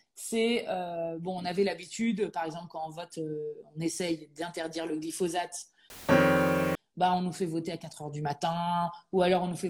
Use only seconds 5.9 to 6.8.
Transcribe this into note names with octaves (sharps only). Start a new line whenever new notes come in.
F2 D#3 G3 C4 C#5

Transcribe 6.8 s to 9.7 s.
Bah, on nous fait voter à 4 heures du matin, ou alors on nous fait